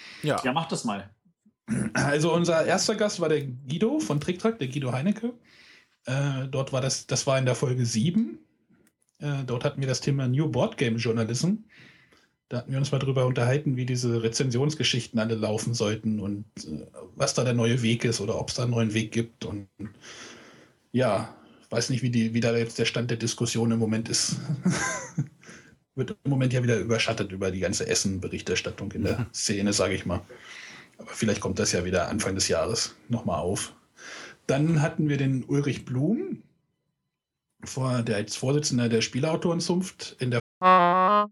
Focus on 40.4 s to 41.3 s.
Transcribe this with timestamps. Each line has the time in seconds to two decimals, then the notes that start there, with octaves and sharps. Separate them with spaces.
40.63 F#3
40.78 F3
40.93 F#3
41.08 G#3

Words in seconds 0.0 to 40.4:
Ja. ja, macht das mal. Also unser erster Gast war der Guido von TrickTrack, der Guido Heinecke. Äh, dort war das, das war in der Folge 7. Äh, dort hatten wir das Thema New Board Game Journalism. Da hatten wir uns mal drüber unterhalten, wie diese Rezensionsgeschichten alle laufen sollten und äh, was da der neue Weg ist oder ob es da einen neuen Weg gibt. Und ja, weiß nicht, wie, die, wie da jetzt der Stand der Diskussion im Moment ist. Wird im Moment ja wieder überschattet über die ganze Essen-Berichterstattung in der Szene, sage ich mal. Aber vielleicht kommt das ja wieder Anfang des Jahres nochmal auf. Dann hatten wir den Ulrich Blum, vor, der als Vorsitzender der Spielautorenzunft in der